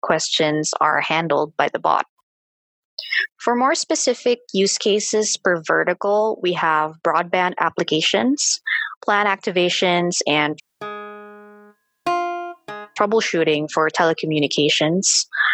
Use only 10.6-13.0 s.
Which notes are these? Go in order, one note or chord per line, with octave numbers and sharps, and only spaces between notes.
G#3
F4
G#3